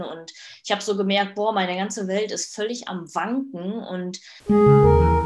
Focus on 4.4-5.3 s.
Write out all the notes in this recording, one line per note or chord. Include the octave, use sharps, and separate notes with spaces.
G#3 G#4
C#3
D#2 A#4
E3